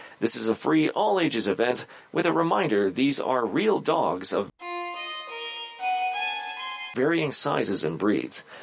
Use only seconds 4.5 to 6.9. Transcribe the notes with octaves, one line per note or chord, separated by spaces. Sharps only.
F4
D#5
A#4
F#5 D#7
G#5 A5
C6